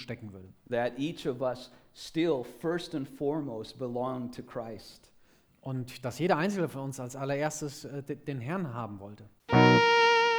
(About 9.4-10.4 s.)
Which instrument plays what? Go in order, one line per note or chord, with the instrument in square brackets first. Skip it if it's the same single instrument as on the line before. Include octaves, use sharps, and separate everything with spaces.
[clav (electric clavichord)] B2 F#3 B3 D#4 [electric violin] A#4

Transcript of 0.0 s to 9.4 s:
stecken würde. That each of us still first and foremost belong to Christ. Und dass jeder Einzelne von uns als allererstes äh, de- den Herrn haben wollte.